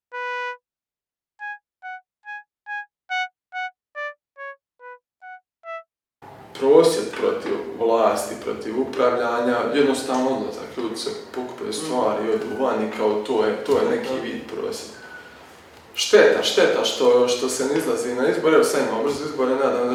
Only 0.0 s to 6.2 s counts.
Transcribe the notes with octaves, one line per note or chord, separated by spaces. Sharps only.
B4
G#5
F#5
G#5
G#5
F#5
F#5
D5
C#5
B4
F#5
E5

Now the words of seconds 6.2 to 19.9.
prosjed protiv vlasti, protiv upravljanja, jednostavno odlazak, ljudi se pokupe stvari, mm. odu vani, kao to je, to je neki vid prosjed. Šteta, šteta što, što se ne izlazi na izbore, evo sad imamo brzo izbore, nadam